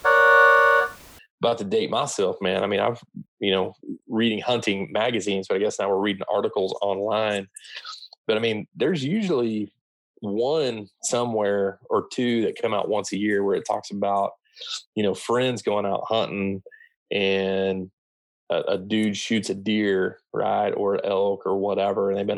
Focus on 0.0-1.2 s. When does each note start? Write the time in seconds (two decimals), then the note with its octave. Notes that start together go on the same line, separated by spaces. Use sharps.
0.05 A#4 C#5 D5 F#5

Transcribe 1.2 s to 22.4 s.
about to date myself, man. I mean, I've, you know, reading hunting magazines, but I guess now we're reading articles online. But I mean, there's usually one somewhere or two that come out once a year where it talks about, you know, friends going out hunting and a, a dude shoots a deer, right, or an elk or whatever, and they've been